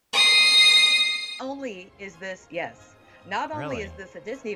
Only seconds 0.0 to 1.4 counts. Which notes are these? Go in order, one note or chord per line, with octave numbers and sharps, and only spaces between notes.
D#6 C7